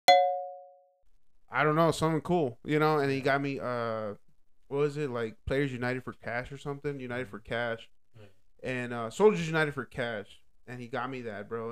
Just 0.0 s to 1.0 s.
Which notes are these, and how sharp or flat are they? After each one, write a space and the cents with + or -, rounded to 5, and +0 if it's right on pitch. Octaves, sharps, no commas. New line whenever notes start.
C#5 +0 F#5 -40